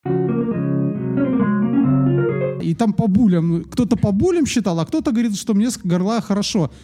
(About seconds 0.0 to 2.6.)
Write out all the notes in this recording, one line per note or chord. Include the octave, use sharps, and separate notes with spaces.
C#3 F3 F#4
A#3
A#3
C#3 F3 G#3
C3 F#3
C#4
C4
A#3
C3 F#3 G#3
A#3
C#4
C#3 F#3 C4
F4
A#4
C#3 F#3 G#4
C5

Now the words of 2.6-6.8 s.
И там по булям. Кто-то по булям считал, а кто-то говорит, что мне с горла хорошо.